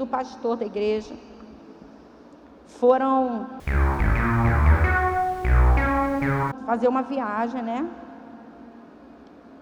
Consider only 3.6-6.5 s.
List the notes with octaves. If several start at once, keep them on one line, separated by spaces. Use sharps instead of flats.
C#2
G#1
A#2
D2
E2
F#4
B1
C#4
C#3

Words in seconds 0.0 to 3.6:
do pastor da igreja, foram